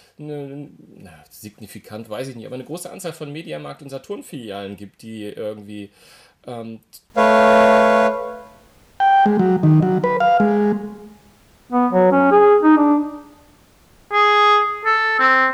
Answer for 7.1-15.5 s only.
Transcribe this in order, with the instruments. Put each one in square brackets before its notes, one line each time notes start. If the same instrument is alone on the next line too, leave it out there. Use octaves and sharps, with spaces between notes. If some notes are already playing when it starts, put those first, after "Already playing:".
[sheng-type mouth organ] A3 B4 C#5 F5
[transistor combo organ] G5
G#3
F#3
D#3
F#3
B4
F5
G#3
[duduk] B3
F#3
C#4
G#4
D#4
D4
[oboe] G#4
A4
C4